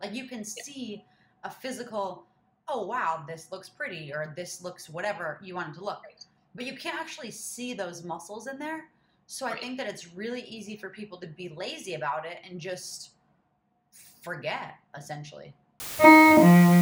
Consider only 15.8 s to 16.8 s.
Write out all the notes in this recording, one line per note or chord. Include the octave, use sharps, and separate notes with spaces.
D#4
F3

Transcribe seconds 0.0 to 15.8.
Like you can yeah. see a physical. Oh wow, this looks pretty, or this looks whatever you want it to look. Right but you can't actually see those muscles in there. So right. I think that it's really easy for people to be lazy about it and just forget, essentially.